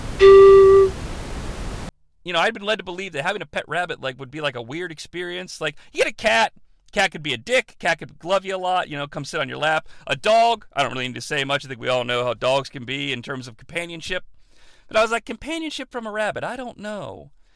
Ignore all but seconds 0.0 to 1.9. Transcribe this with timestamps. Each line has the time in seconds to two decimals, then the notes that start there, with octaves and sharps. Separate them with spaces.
0.20 G4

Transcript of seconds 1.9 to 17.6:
you know, I'd been led to believe that having a pet rabbit like would be like a weird experience. Like you get a cat, cat could be a dick, cat could love you a lot, you know, come sit on your lap. A dog, I don't really need to say much. I think we all know how dogs can be in terms of companionship. But I was like, companionship from a rabbit, I don't know.